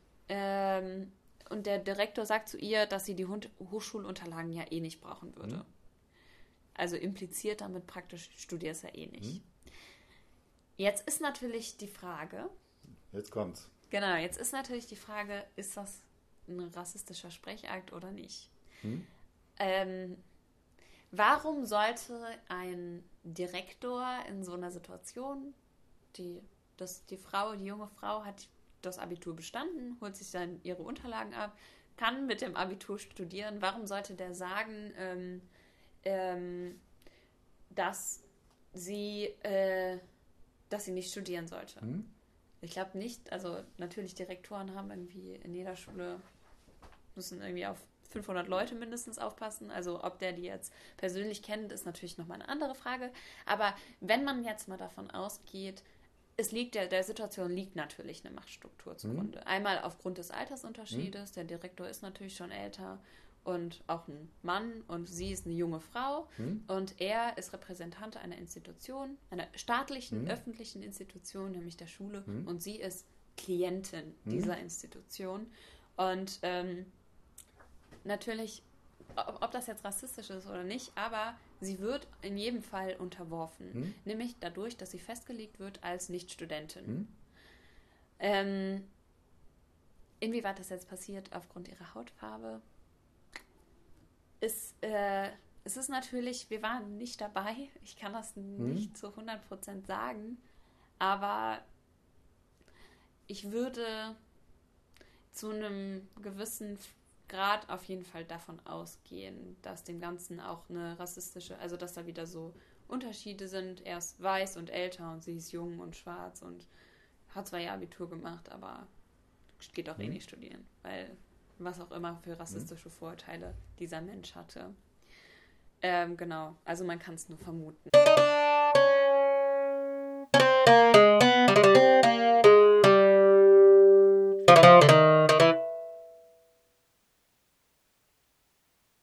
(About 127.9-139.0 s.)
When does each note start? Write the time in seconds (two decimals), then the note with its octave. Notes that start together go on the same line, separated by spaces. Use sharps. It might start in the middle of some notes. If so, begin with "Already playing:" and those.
127.94 D4
128.06 D#4
128.17 D4
128.75 C#4
130.34 C#4
130.40 C4
130.67 A#3
130.94 G#3
131.21 B3
131.48 G3
131.56 G#3
131.64 G3
131.75 C4
132.03 A#3
132.44 G#3
132.84 G3
134.48 F3
134.56 E3
134.63 F3
134.81 D3
134.89 D#3
135.29 D#3
135.40 E3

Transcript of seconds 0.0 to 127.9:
ähm, und der Direktor sagt zu ihr, dass sie die Hochschulunterlagen ja eh nicht brauchen würde. Mhm. Also impliziert damit praktisch, studierst ja eh nicht. Jetzt ist natürlich die Frage, Jetzt kommt's. genau, jetzt ist natürlich die Frage, ist das ein rassistischer Sprechakt oder nicht? Hm? Ähm, warum sollte ein Direktor in so einer Situation, die, das, die Frau, die junge Frau hat das Abitur bestanden, holt sich dann ihre Unterlagen ab, kann mit dem Abitur studieren, warum sollte der sagen, ähm, ähm, dass sie, äh, dass sie nicht studieren sollte? Hm? Ich glaube nicht, also natürlich Direktoren haben irgendwie in jeder Schule, müssen irgendwie auf 500 Leute mindestens aufpassen. Also ob der die jetzt persönlich kennt, ist natürlich nochmal eine andere Frage. Aber wenn man jetzt mal davon ausgeht, es liegt der, der Situation liegt natürlich eine Machtstruktur zugrunde. Einmal aufgrund des Altersunterschiedes, der Direktor ist natürlich schon älter und auch ein Mann und sie ist eine junge Frau Hm? und er ist Repräsentant einer Institution, einer staatlichen, Hm? öffentlichen Institution, nämlich der Schule Hm? und sie ist Klientin dieser Institution und ähm, natürlich, ob, ob das jetzt rassistisch ist oder nicht, aber sie wird in jedem Fall unterworfen. Hm? Nämlich dadurch, dass sie festgelegt wird als Nicht-Studentin. Hm? Ähm, inwieweit das jetzt passiert aufgrund ihrer Hautfarbe, ist, äh, es ist natürlich, wir waren nicht dabei. Ich kann das nicht zu 100% sagen, aber ich würde zu einem gewissen Grad auf jeden Fall davon ausgehen, dass dem Ganzen auch eine rassistische, also dass da wieder so Unterschiede sind. Er ist weiß und älter und sie ist jung und schwarz und hat zwar ihr Abitur gemacht, aber geht auch eh Mhm. nicht studieren, weil was auch immer für rassistische Vorurteile dieser Mensch hatte. Ähm, genau, also man kann es nur vermuten.